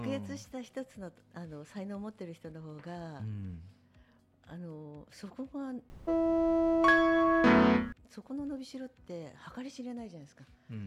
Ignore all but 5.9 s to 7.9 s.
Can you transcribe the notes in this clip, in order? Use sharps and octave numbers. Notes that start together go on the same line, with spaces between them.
E4
C#6 G#6
F#2 A3 B3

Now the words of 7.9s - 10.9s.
そこの伸びしろって計り知れないじゃないですか。うん